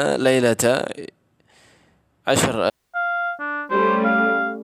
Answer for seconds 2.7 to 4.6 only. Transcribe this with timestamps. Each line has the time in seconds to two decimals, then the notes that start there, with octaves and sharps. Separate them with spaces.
2.95 F5
3.40 D4
3.71 G3 A3 C#4 C5
4.05 F5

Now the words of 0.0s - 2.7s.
ليلة عشر